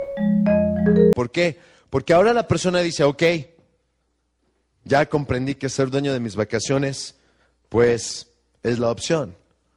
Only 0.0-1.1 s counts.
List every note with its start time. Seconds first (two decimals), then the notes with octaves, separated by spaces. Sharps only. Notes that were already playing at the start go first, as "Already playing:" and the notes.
Already playing: C#5
0.17 F3 G#3
0.46 F2 D#5
0.77 F3 G#3
0.86 G#4
0.96 A#4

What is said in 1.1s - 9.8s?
¿Por qué? Porque ahora la persona dice, ok, ya comprendí que ser dueño de mis vacaciones, pues es la opción.